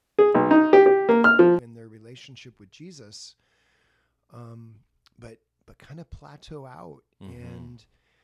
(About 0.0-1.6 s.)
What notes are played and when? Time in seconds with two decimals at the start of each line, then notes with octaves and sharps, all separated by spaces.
0.19 G#4
0.34 B1
0.51 D#4
0.73 G4
0.86 G4
1.09 A#3
1.24 F6
1.39 F3